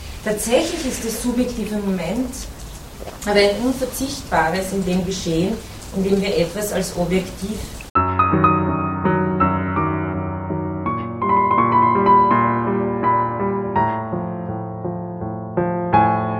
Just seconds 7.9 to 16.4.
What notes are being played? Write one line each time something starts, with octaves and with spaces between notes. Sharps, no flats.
F#2 E6
D#6
D#3 F#3
D#6
F#2
D#3 F#3
F#2 E6
D#3 F#3 D6
F#2
D#3 F#3
A#2 C#6
G3 C6
B5
C6
C6
A#2 C#6
B5
C6
G3
B5
A#2 C6
G3
A#2 B5
G3
A2 A#5
F3
A2
F3
A2
F3
A2 G#5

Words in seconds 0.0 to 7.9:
Tatsächlich ist das subjektive Moment aber ein unverzichtbares in dem Geschehen, in dem wir etwas als objektiv